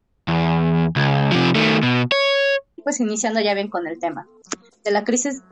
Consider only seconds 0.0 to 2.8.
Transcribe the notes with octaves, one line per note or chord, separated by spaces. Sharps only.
E2
C#2
C3 F3
D#3 A3
B2
C#5